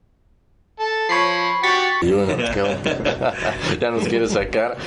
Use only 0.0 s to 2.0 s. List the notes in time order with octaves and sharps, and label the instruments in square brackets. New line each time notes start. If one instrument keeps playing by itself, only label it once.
[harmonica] A4
[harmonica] F3 [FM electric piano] C#5 B5 C7
[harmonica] F#4 G4 [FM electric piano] C#6 A6 B6